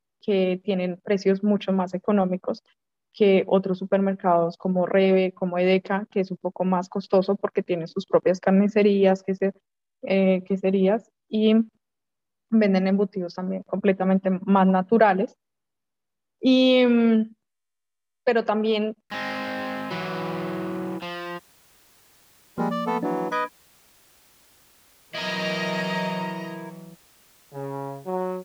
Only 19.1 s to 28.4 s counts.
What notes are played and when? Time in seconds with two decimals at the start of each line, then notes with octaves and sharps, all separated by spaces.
19.12 G#3 C4
19.91 E3 F#3
21.02 F3
22.58 F3 G3 G#3 A#3
22.71 D5
22.87 A3 B3 A4
23.03 E3 F#3 D4
23.32 B4 D#5 B5 G#6 D7
25.15 E3 F#3 E4 A#4 D#5 A#5
27.53 C#3
28.06 F#3